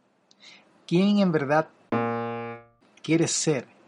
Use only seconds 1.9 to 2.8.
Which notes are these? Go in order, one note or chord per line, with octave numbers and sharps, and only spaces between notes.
A#2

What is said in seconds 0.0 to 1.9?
¿Quién en verdad